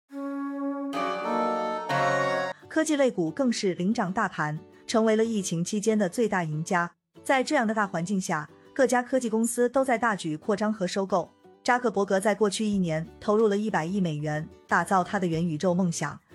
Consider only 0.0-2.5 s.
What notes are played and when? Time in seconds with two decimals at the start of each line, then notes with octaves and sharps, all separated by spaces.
0.11 C#4
0.93 G2 F#3 F#4 G#4 D5
1.24 A#3 D#4 A4
1.89 C#3 F#3 C4 C#5 D#5 F#5 A#5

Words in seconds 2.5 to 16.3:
科技类股更是领涨大盘，成为了疫情期间的最大赢家。在这样的大环境下，各家科技公司都在大举扩张和收购。扎克伯格在过去一年投入了一百亿美元打造他的元宇宙梦想